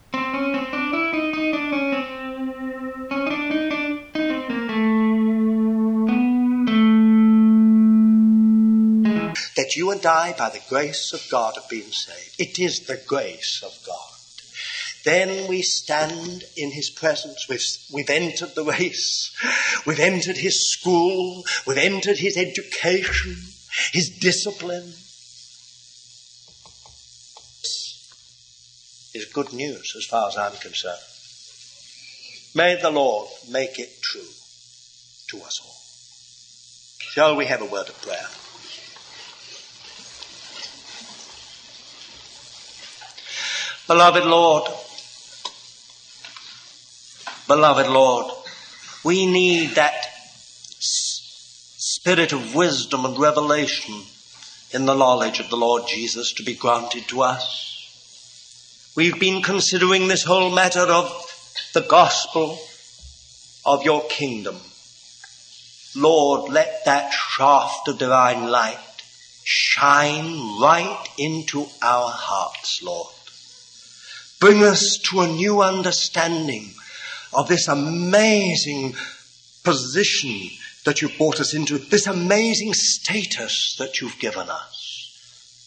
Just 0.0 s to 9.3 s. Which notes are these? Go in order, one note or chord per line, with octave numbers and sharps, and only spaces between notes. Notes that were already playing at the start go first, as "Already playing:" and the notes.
C4
C#4
C4
D4
E4
D#4
D#4
D4
C#4
C4
C#4
D#4
D4
D#4
D4
D#4
C4
A#3
A3
B3
A3
G#3
E3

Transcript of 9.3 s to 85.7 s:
that you and I, by the grace of God, have been saved. It is the grace of God. Then we stand in His presence. We've, we've entered the race. We've entered His school. We've entered His education, His discipline. This is good news as far as I'm concerned. May the Lord make it true to us all. Shall we have a word of prayer? Beloved Lord, beloved Lord, we need that spirit of wisdom and revelation in the knowledge of the Lord Jesus to be granted to us. We've been considering this whole matter of the gospel of your kingdom. Lord, let that shaft of divine light shine right into our hearts, Lord. Bring us to a new understanding of this amazing position that you've brought us into, this amazing status that you've given us.